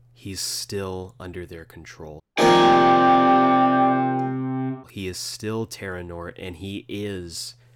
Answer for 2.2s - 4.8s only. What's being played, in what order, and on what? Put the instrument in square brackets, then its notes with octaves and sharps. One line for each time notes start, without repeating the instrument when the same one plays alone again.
[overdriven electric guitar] C3 G#5 [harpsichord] D#3 F3 A#3 [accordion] G4 D5 [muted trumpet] G5